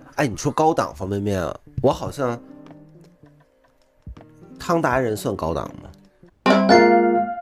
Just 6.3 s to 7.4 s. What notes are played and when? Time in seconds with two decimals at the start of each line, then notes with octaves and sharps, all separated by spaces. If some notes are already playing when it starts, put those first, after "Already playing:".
6.46 G3 C4 E4 G5
6.69 G#3 A#3 F4 F5 F#6 A6 C7